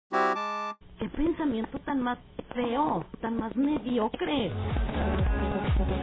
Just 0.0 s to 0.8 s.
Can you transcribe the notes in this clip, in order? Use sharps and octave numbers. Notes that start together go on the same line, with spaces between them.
G3 C4 E4 F#4 G4
G#3 A5 D6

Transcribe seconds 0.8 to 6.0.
qué pensamiento tan más feo, tan más mediocre.